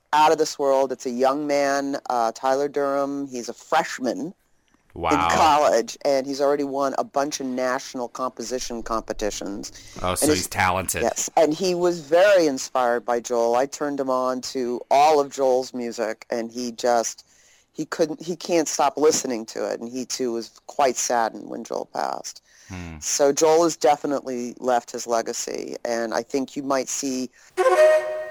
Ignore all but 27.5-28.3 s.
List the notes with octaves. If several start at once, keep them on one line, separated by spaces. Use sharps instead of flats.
F#4
C5
F#4
D#5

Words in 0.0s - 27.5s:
out of this world. It's a young man, uh, Tyler Durham. He's a freshman Wow. in college, and he's already won a bunch of national composition competitions. Oh, so he's talented. Yes, and he was very inspired by Joel. I turned him on to all of Joel's music, and he just he couldn't he can't stop listening to it, and he too was quite saddened when Joel passed. Hmm. So Joel has definitely left his legacy, and I think you might see